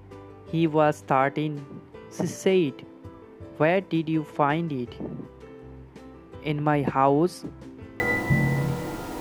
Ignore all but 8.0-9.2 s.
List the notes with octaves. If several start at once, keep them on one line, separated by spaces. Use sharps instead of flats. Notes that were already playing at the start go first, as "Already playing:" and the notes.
Already playing: B6
C#3 F3 A3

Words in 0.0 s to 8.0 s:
He was 13. She said, Where did you find it? In my house.